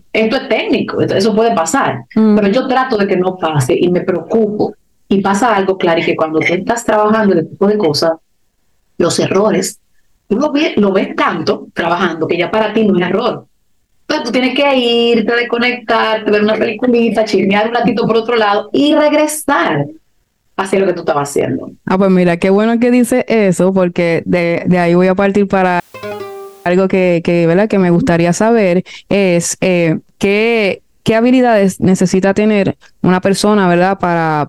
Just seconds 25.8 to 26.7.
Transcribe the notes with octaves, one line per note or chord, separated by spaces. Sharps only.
C5
G#3
G#4
G4